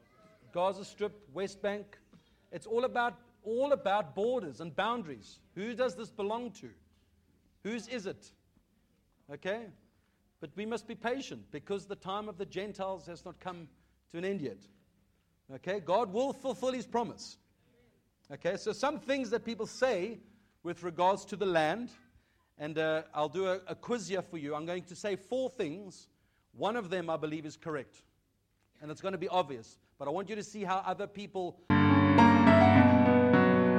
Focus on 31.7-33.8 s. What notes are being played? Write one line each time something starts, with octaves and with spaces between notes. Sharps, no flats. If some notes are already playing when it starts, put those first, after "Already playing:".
Already playing: G2 D3 A#3
C#4
A#3 A#5
G2 E5
F#5
B2
B3
F#3